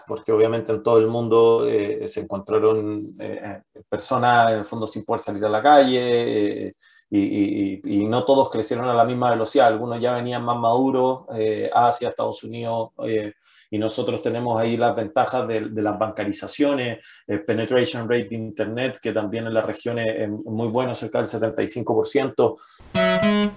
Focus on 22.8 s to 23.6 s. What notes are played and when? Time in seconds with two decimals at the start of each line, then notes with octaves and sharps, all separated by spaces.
22.95 F#3 E5
23.23 G#3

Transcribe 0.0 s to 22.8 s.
porque obviamente en todo el mundo eh, se encontraron eh, personas en el fondo sin poder salir a la calle y, y, no todos crecieron a la misma velocidad, algunos ya venían más maduros, eh, Asia, Estados Unidos, eh, y nosotros tenemos ahí las ventajas de, de las bancarizaciones, el penetration rate de Internet, que también en las regiones es muy bueno, cerca del 75%.